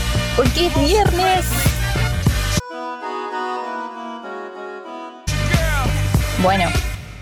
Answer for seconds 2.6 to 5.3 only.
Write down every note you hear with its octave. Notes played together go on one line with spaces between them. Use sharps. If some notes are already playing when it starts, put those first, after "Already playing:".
Already playing: B4
B3 E4
B3 D#4 F#4 G#4
B3 D#4 F#4 B4
A#3 E4
A#3 E4
G#3 C#4 F#4
G#3 C#4 F#4
B3 E4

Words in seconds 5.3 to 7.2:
Bueno,